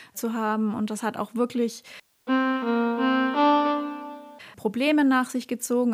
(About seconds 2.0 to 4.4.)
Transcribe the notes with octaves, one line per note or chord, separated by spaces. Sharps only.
C4
A#3
C4
D4